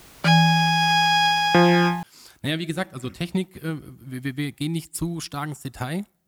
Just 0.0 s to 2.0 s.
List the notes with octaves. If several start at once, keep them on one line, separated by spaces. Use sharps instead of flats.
E3 G#5
F3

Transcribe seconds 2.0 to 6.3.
Naja, wie gesagt, also Technik, äh, wir, wir gehen nicht zu stark ins Detail.